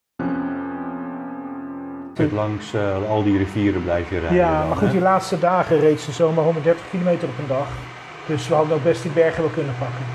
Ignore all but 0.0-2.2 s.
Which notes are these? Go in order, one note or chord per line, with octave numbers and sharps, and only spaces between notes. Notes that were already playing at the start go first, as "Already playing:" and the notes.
F2 C3 F3 B3 C#4 F#6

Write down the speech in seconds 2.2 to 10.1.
kunt langs eh, al die rivieren blijf je rijden. Ja, dan, maar goed, hè? die laatste dagen reed ze zomaar 130 kilometer op een dag. Dus we hadden ook best die bergen wel kunnen pakken.